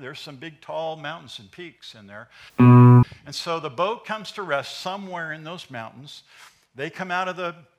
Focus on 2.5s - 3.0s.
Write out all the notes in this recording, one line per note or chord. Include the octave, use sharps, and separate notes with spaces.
B2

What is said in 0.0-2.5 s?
There's some big, tall mountains and peaks in there.